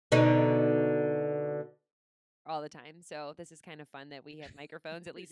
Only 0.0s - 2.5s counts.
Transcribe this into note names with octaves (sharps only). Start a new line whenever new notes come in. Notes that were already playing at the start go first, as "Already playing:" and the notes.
B2 D3 D#4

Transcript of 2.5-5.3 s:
all the time, so this is kind of fun that we have microphones at least